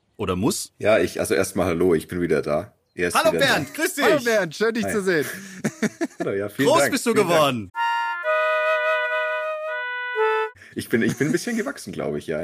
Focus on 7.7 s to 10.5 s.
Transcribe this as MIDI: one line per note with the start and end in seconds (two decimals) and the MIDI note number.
7.76 8.23 65
7.76 8.12 82
8.24 9.50 71
8.24 9.09 75
9.10 9.79 75
9.68 10.48 71
10.16 10.43 69